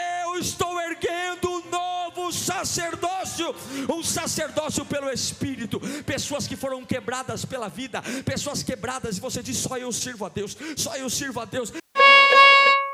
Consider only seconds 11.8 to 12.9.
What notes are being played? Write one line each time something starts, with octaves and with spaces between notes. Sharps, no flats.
C#5
C#5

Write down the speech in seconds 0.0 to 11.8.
eu estou estou erguendo um novo sacerdócio, um sacerdócio pelo Espírito, pessoas que foram quebradas pela vida, pessoas quebradas, e você diz: só eu sirvo a Deus, só eu sirvo a Deus.